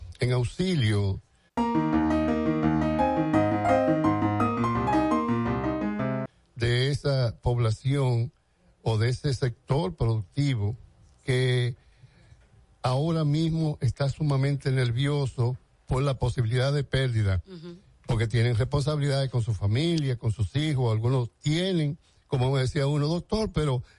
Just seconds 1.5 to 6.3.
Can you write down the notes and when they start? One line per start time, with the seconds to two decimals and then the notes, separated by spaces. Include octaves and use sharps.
1.57 A#3 A#5
1.75 D#3
1.93 D#2
2.10 D#4
2.28 A#3
2.46 D#3
2.63 D#2
2.81 D#4
2.99 C4 G#5
3.16 D#3
3.33 G#2 D#5
3.51 G#2
3.65 F5
3.69 C4 D#5
3.87 D#3
4.04 G#2 C6
4.22 G#2
4.40 A#3 D#6
4.57 A#2
4.64 C6
4.75 C2
4.87 G#5
4.93 D#4
5.11 A#3 C6
5.28 A#2
5.46 C2
5.64 D#4
5.81 G#3
5.99 C3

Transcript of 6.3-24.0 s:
de esa población o de ese sector productivo que ahora mismo está sumamente nervioso por la posibilidad de pérdida, porque tienen responsabilidades con su familia, con sus hijos, algunos tienen, como me decía uno, doctor, pero